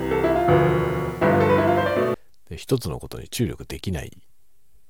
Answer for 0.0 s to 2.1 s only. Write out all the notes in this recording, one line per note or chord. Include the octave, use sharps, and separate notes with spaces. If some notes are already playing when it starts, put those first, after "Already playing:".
Already playing: C2 C3 E3
A4
E4
F4
E1 D2 D3 F3 B3
G1 G2 D3 F3 B3 E4
F4
A4
B4
E4
F4
C5
D5
B2 A3